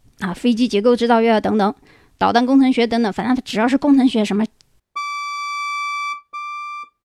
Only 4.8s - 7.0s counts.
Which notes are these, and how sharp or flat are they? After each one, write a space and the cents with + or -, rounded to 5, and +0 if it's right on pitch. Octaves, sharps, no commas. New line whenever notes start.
D6 -20
D6 +5